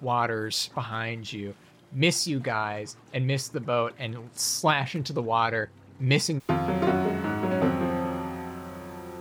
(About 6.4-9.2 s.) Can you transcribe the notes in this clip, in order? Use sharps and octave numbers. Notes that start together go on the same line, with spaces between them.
F2 F4
F#3
F4
F#2 F#4
G#3
G#2
F#3
C#4
F2 C4
F3